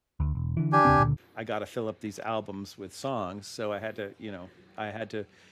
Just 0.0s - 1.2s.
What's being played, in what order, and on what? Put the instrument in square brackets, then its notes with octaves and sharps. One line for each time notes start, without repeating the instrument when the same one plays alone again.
[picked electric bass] D2
E1
D3 E3
[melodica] D4 G4 G#5
[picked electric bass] D#2 C#3 C4
C#2 A#2 D3